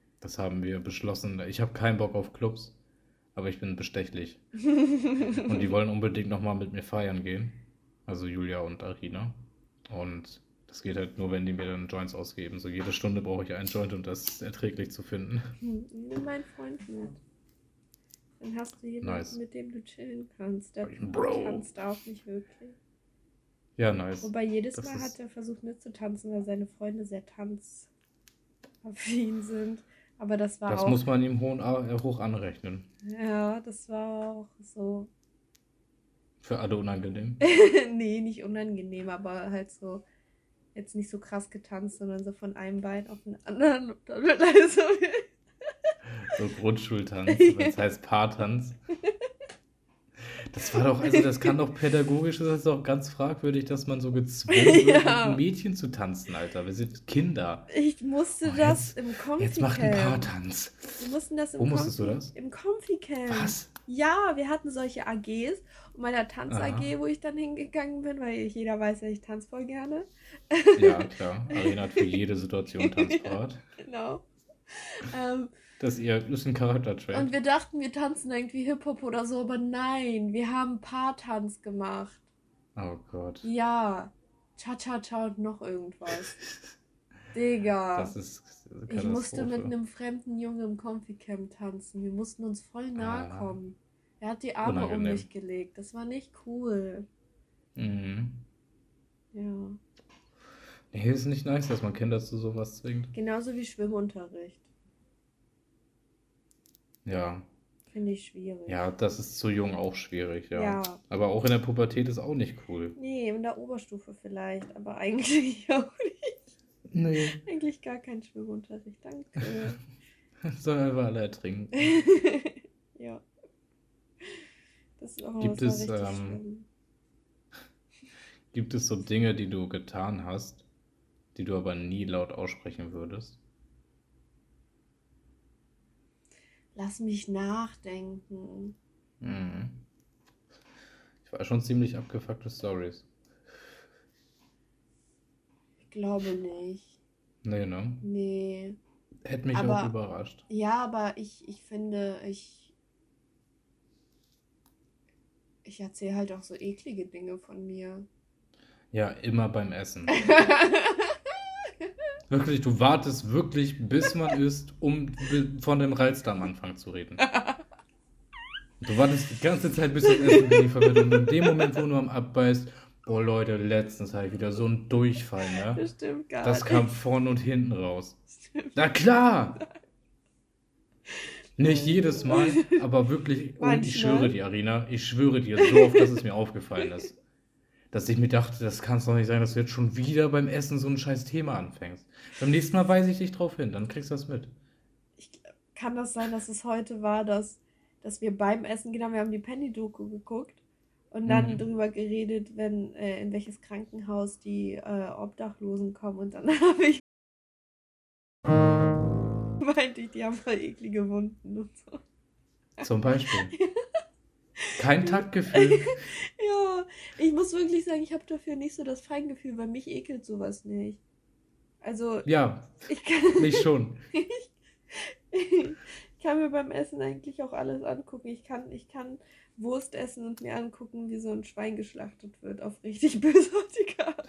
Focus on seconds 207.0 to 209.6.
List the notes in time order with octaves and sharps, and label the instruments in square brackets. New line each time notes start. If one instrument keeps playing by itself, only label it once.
[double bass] A2 D#3
A1